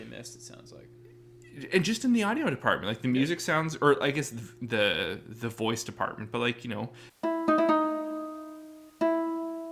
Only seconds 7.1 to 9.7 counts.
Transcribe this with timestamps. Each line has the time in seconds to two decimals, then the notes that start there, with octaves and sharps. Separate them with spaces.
7.23 E4
7.48 D#4
7.58 E4
7.69 D#4
9.01 E4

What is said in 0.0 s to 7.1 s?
missed. It sounds like. and just in the audio department like the music sounds or i guess the, the the voice department but like you know